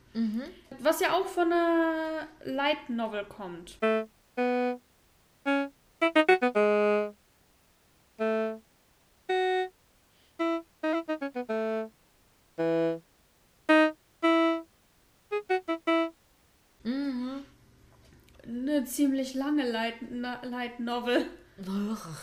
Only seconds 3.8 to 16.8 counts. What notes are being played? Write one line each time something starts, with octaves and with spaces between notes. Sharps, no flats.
A3
B3
C#4
E4
D#4
F#4
B3
G#3
A3
F#4
E4
D#4
E4
D#4
C#4
B3
A3
E3
D#4
E4
G#4
F#4
E4
E4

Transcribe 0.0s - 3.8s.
Mhm. Was ja auch von einer Light Novel kommt.